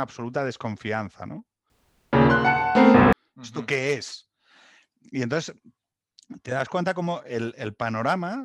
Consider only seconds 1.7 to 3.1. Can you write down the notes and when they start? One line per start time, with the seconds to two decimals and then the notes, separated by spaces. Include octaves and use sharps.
2.13 D#2 A#2 C#3
2.30 C6 F#6
2.45 F#5 A5 C#7
2.75 A3 B3 C4 A#4 C7
2.94 G1 C2 F#2 E6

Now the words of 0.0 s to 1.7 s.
absoluta desconfianza, ¿no?